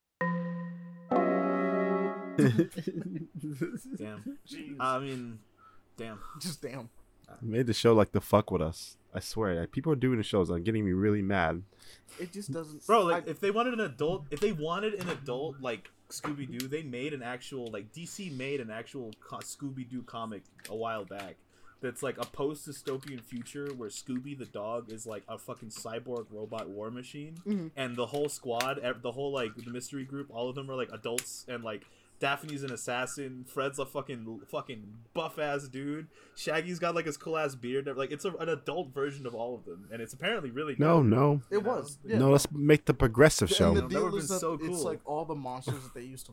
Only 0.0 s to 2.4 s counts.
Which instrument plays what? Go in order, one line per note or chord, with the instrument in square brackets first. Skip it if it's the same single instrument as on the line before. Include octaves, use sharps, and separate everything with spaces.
[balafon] F3
[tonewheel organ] F#3 G3 [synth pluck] B3 F4 [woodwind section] C#4 D#5 E5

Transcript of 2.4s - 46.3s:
Damn. damn. I mean, damn. Just damn. Uh, made the show like the fuck with us. I swear, like, people are doing the shows and getting me really mad. It just doesn't. Bro, like I- if they wanted an adult, if they wanted an adult like Scooby Doo, they made an actual like DC made an actual co- Scooby Doo comic a while back. That's like a post dystopian future where Scooby the dog is like a fucking cyborg robot war machine, Mhm. and the whole squad, the whole like the mystery group, all of them are like adults, and like Daphne's an assassin, Fred's a fucking fucking buff ass dude, Shaggy's got like his cool ass beard, like it's a, an adult version of all of them, and it's apparently really No, good. no, It was. Yeah. no. Let's make the progressive And show. the deal would've is that so it's like all the monsters that they used to